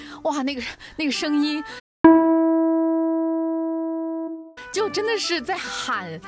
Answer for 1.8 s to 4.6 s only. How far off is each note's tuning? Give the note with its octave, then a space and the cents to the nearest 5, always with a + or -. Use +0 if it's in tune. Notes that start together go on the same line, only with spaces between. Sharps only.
E4 -20